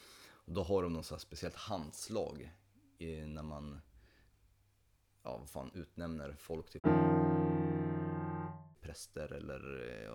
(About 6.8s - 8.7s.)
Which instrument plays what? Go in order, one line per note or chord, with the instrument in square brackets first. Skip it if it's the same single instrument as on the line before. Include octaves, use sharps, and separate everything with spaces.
[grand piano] F#2 D#3 F3